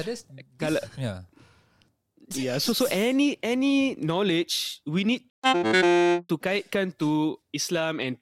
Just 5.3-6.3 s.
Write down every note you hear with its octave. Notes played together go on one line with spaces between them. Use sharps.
C4
F3
A2
F#3
F3